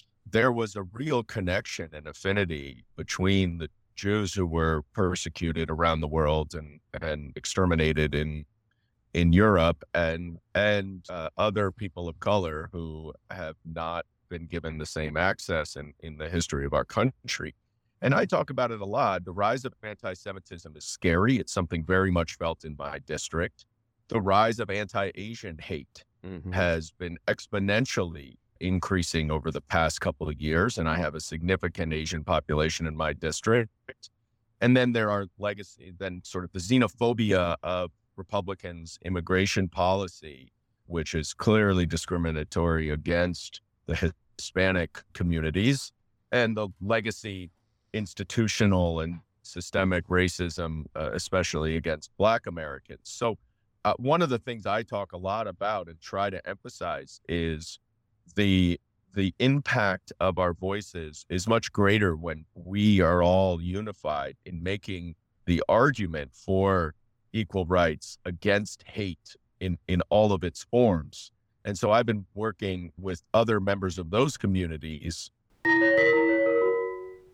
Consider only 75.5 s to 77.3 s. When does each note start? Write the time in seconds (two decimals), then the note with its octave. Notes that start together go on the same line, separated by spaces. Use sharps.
75.65 E4 A#6
75.81 C#5
75.97 A#4 B6
76.13 E4
76.29 C#5
76.46 A#4
76.61 F#4